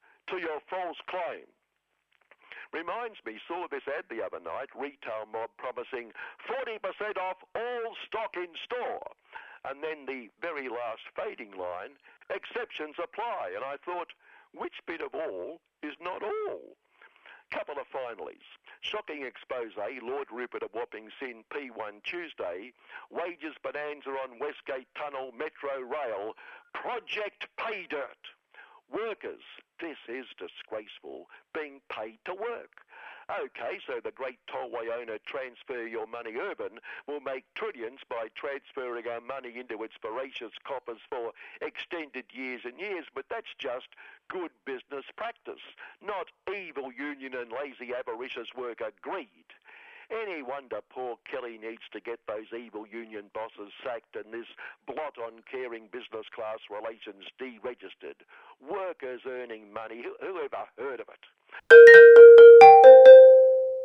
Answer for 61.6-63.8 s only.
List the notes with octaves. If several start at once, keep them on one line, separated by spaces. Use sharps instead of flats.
A#4 G6
A#6
A#4 G6
A#4
A#4
G5
C5
C5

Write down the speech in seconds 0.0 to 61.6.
to your false claim. Reminds me, saw this ad the other night, retail mob promising 40% off all stock in store. And then the very last fading line, exceptions apply. And I thought, which bit of all is not all? Couple of finalies. Shocking expose, Lord Rupert of Wapping Sin P1 Tuesday. Wages bonanza on Westgate Tunnel Metro Rail. Project Pay Dirt. Workers, this is disgraceful, being paid to work. Okay, so the great tollway owner Transfer Your Money Urban will make trillions by transferring our money into its voracious coffers for extended years and years, but that's just good business practice, not evil union and lazy avaricious worker greed. Any wonder poor Kelly needs to get those evil union bosses sacked and this blot on caring business class relations deregistered. Workers earning money, who, ever heard of it?